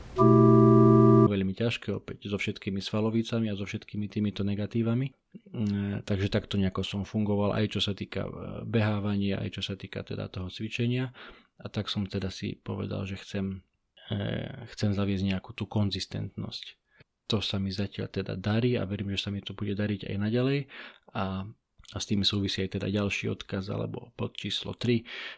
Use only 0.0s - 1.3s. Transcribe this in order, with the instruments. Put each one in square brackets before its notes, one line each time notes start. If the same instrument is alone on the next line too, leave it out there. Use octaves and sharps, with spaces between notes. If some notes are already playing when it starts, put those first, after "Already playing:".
[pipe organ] B2 A3 E4 G4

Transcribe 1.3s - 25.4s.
veľmi ťažké opäť so všetkými svalovicami a so všetkými týmito negatívami. Mm, takže takto nejako som fungoval aj čo sa týka e, behávania, aj čo sa týka teda toho cvičenia a tak som teda si povedal, že chcem, e, chcem zaviesť nejakú tú konzistentnosť. To sa mi zatiaľ teda darí a verím, že sa mi to bude dariť aj naďalej. A a s tým súvisí aj teda ďalší odkaz alebo pod číslo 3 e,